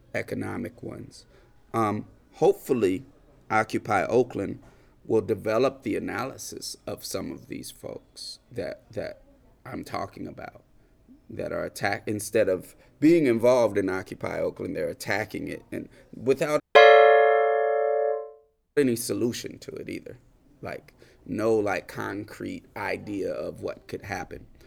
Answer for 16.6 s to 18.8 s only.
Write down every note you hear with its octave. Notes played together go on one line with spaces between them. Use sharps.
A4 C#5 D5 F5 C6